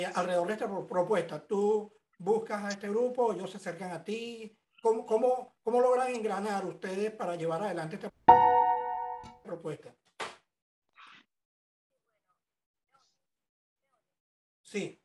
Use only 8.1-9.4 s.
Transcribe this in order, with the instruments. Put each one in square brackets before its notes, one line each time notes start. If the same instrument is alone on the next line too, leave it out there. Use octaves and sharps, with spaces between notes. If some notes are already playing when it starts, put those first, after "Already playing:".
[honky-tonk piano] B4 F#5 A5 A#5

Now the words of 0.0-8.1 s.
alrededor de esta propuesta? ¿Tú buscas a este grupo, ellos se acercan a ti? ¿Cómo, cómo, cómo logran engranar ustedes para llevar adelante esta